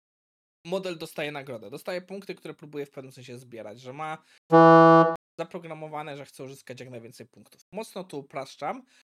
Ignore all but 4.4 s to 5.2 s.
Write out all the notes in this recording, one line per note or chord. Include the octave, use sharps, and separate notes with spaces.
E3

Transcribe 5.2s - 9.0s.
zaprogramowane, że chce uzyskać jak najwięcej punktów. Mocno tu upraszczam,